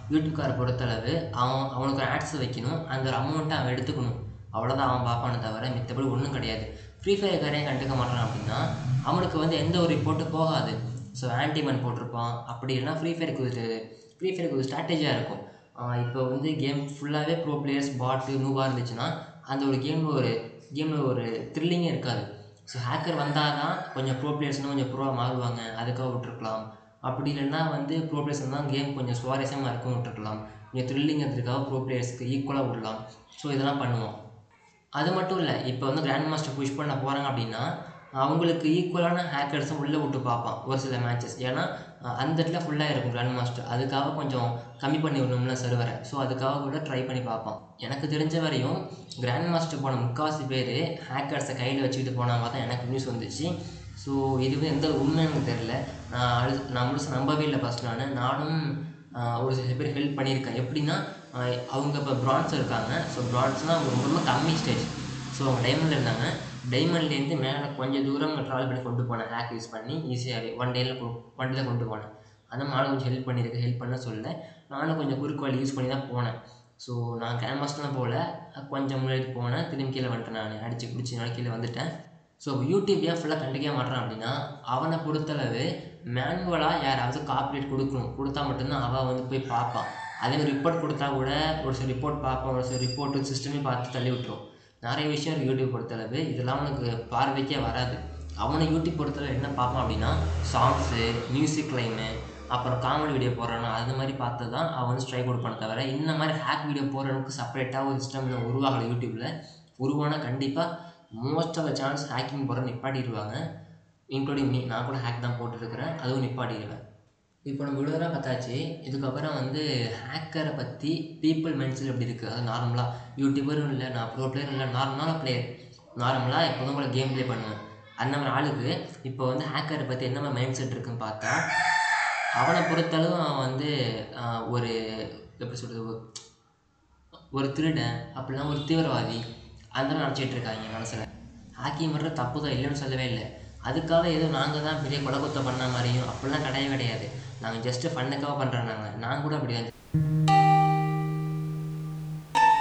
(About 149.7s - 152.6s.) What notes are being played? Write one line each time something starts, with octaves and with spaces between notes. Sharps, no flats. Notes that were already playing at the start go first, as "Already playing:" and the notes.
D#3
G4
A5 A#5